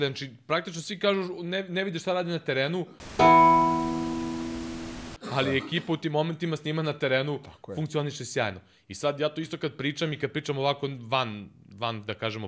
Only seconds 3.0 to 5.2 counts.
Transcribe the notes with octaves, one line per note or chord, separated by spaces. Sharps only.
E3 B3 E4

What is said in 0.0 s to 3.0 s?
Znači, praktično svi kažu, ne, ne vide šta radi na terenu,